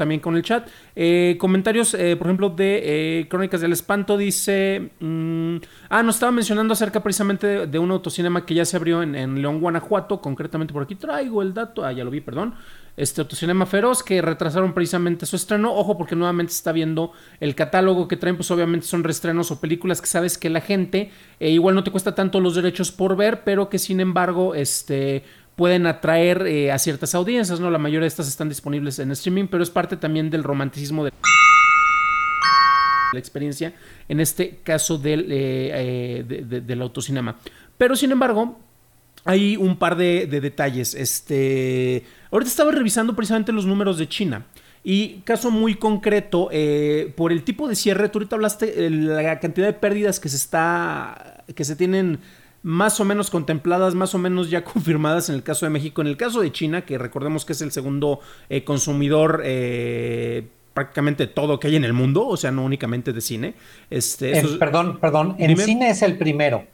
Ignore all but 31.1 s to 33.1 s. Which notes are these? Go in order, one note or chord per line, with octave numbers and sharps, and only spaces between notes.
D#6 F6 C7 C#7 E7 F7
C#6 G6 A#6